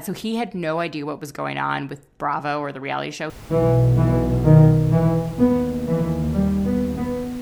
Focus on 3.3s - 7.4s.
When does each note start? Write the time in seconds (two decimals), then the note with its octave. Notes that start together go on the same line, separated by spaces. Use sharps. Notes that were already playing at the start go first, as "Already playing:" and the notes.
3.50 B1 B2 E3
3.97 E3
4.44 D#3
4.92 E3
5.38 D#2 B3
5.86 E3
6.33 G3
6.65 B3
6.97 B3